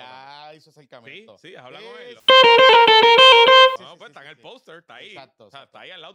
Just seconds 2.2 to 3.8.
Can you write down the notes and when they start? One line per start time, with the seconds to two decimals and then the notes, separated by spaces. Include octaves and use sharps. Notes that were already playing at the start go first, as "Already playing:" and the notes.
2.30 C5
2.44 A#4
2.59 C5
2.69 A4
2.73 A#4
2.88 A4
3.03 A#4
3.18 C5
3.32 A#4
3.48 C5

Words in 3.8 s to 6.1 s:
no, pues está en el póster, está ahí. Exacto, está ahí al lado.